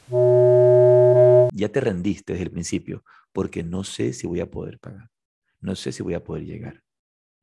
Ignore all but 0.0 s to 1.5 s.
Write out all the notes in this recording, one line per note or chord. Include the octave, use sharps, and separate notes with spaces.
B2
B2